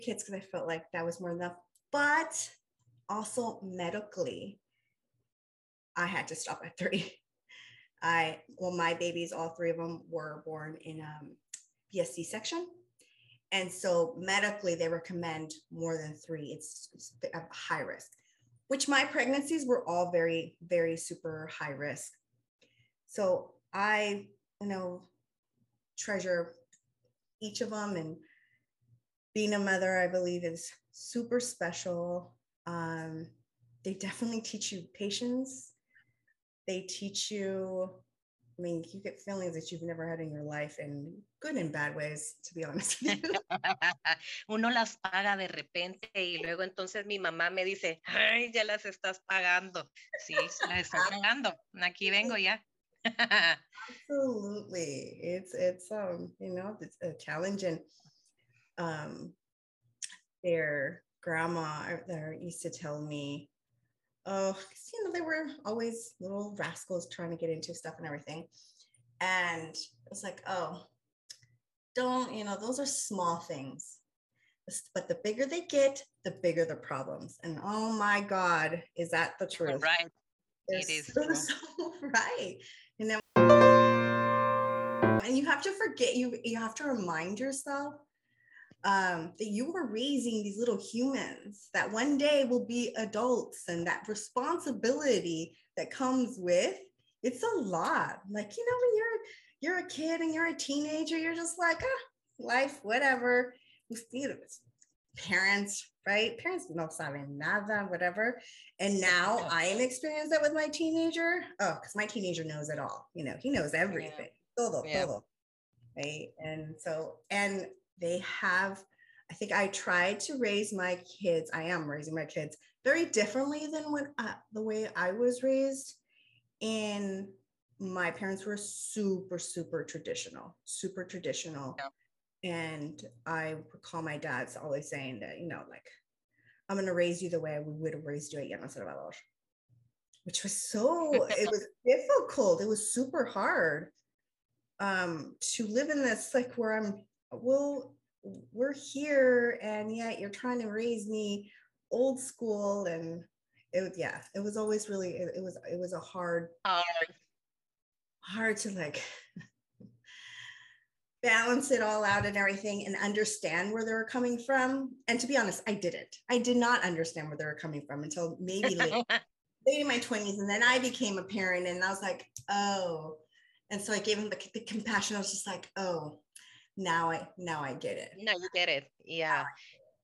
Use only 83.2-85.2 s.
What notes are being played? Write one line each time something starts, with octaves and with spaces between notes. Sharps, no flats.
A#2 C5
D5
C5
A2